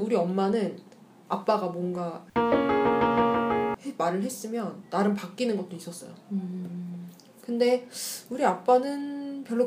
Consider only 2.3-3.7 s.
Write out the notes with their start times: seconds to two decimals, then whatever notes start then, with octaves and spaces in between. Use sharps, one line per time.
2.36 A#3
2.52 C#4
2.69 G#4
2.85 A#3
3.01 A#3
3.17 A#3
3.34 A#3
3.50 G#4